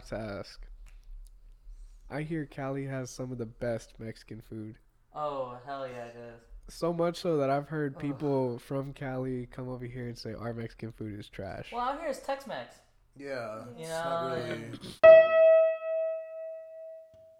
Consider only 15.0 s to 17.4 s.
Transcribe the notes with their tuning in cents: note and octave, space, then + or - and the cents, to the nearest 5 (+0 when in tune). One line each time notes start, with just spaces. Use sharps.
E5 -35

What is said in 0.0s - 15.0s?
to ask. I hear Cali has some of the best Mexican food. Oh hell yeah, it is. So much so that I've heard Ugh. people from Cali come over here and say our Mexican food is trash. Well, out here is Tex-Mex. Yeah. You it's know, not really.